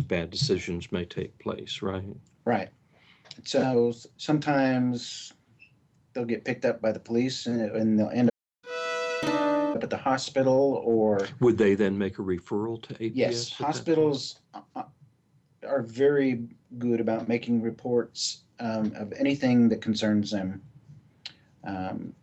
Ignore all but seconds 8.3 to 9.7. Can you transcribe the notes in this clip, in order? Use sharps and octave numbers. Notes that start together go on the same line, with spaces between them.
B4 E5
D4 D#4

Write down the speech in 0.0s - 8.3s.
of bad decisions may take place, right? Right. So sometimes they'll get picked up by the police and, and they'll end